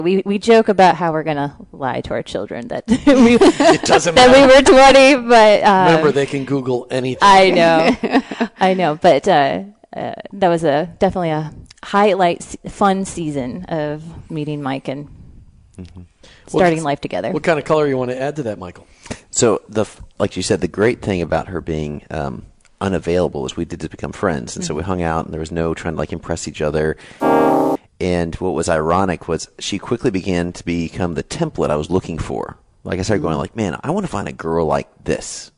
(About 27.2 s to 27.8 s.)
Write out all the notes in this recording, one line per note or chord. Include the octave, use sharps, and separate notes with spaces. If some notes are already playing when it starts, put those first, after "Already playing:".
Already playing: C3 D#3 A#3 C#4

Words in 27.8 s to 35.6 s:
And what was ironic was she quickly began to become the template I was looking for. Like I started mm-hmm. going like, man, I want to find a girl like this.